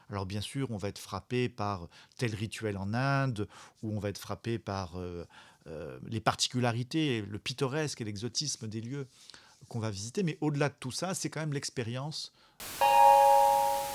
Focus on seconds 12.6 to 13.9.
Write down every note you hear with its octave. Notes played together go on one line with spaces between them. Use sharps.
C#5 G#5 A#5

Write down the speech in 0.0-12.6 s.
Alors bien sûr, on va être frappé par tel rituel en Inde, ou on va être frappé par les particularités, le pittoresque et l'exotisme des lieux qu'on va visiter, mais au-delà de tout ça, c'est quand même l'expérience